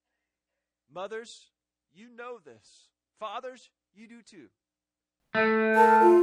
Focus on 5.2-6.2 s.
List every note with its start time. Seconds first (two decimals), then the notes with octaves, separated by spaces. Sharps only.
5.35 A3
5.75 A#4 A5
6.01 F4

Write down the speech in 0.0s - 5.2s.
Mothers, you know this. Fathers, you do too.